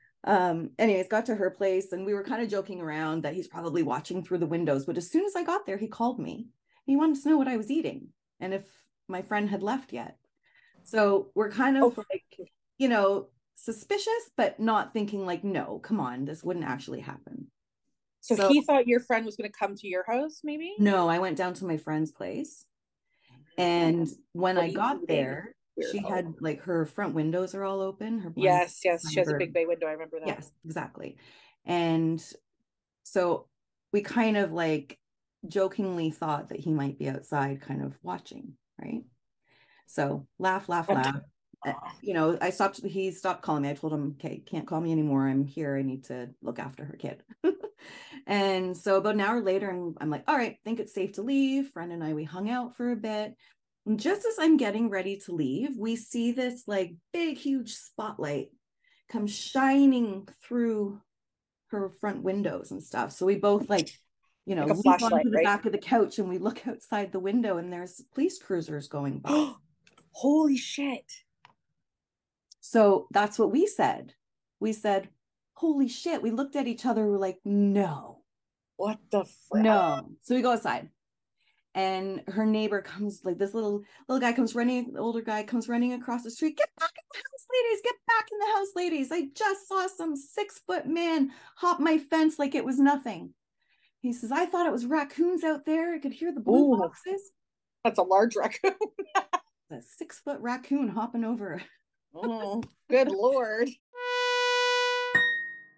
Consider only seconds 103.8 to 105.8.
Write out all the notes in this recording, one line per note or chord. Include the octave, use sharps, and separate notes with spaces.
B4
A#6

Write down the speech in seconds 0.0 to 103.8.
um anyways got to her place and we were kind of joking around that he's probably watching through the windows but as soon as i got there he called me. He wanted to know what i was eating and if my friend had left yet. So we're kind of oh. like you know suspicious but not thinking like no come on this wouldn't actually happen. So, so he thought your friend was going to come to your house maybe? No i went down to my friend's place and when I got there, she had like her front windows are all open. Her yes, yes, she has a big bay window. I remember that. Yes, exactly. And so we kind of like jokingly thought that he might be outside, kind of watching, right? So laugh, laugh, laugh. Uh, you know, I stopped. He stopped calling me. I told him, "Okay, can't call me anymore. I'm here. I need to look after her kid." and so about an hour later, I'm, I'm like, "All right, think it's safe to leave." Friend and I we hung out for a bit. And just as I'm getting ready to leave, we see this like big, huge spotlight come shining through her front windows and stuff. So we both like, you know, like leap onto the right? back of the couch and we look outside the window and there's police cruisers going by. Holy shit. So that's what we said. We said, Holy shit. We looked at each other. We're like, No. What the frick? No. Ah. So we go outside. And her neighbor comes, like this little little guy comes running, the older guy comes running across the street. Get back in the house, ladies! Get back in the house, ladies! I just saw some six foot man hop my fence like it was nothing. He says, I thought it was raccoons out there. I could hear the blue Ooh, boxes. That's a large raccoon. a six foot raccoon hopping over Oh, good lord.